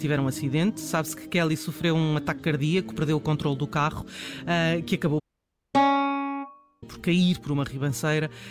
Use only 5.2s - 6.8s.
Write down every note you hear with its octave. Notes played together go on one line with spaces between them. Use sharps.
C#4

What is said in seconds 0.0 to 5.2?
tiveram um acidente. Sabe-se que Kelly sofreu um ataque cardíaco, perdeu o controle do carro, uh, que acabou